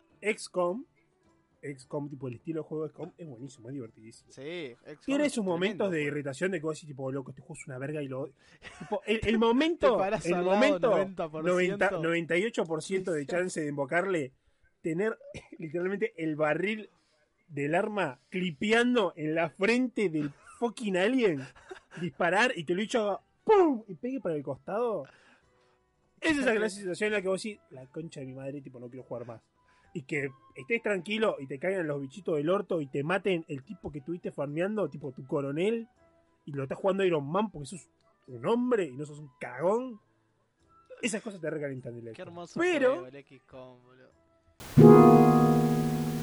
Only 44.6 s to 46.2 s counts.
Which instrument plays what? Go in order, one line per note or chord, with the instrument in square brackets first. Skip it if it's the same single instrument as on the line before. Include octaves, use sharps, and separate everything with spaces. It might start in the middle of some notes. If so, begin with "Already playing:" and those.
[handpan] D#3 A#3 B3 F4 F#4 G#4